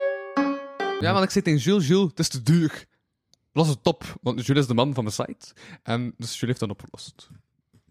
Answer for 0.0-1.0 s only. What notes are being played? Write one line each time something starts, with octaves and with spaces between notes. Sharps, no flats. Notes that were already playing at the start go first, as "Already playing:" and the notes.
Already playing: G4 C#5
C#4
G4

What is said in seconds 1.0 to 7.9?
Ja, want ik zei tegen Jules, Jules, het is te duur. Dat is het top, want Jules is de man van mijn site. En dus Jules heeft dat opgelost.